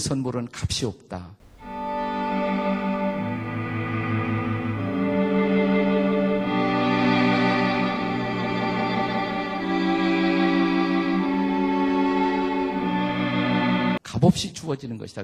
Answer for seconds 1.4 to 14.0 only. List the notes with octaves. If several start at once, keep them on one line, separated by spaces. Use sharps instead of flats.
G3 B3 D4 A4
A2 E3 B3
C#3 G3 D4 A4
B2 F#3 B3 D4 G4
B2 F#3 A3 D4 G4
F#3 C#4 E4 G4
G3 C#4 F#4 A4
B2 F#3 B3 D4